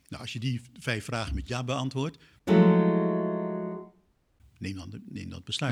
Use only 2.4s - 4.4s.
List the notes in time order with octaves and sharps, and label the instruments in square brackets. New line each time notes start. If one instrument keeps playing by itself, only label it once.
[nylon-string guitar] F3 F#3 G#3 A3 E4